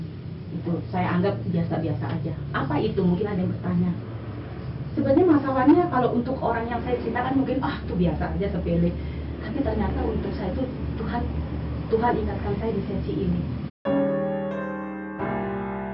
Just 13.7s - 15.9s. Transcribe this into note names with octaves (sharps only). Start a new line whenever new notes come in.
D#2 C#3 G3 C#5
C5
C2 A#2 G3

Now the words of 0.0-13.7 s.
itu saya anggap biasa-biasa aja apa itu mungkin ada yang bertanya sebenarnya masalahnya kalau untuk orang yang saya ceritakan mungkin ah itu biasa aja sepele tapi ternyata untuk saya itu Tuhan Tuhan ingatkan saya di sesi ini.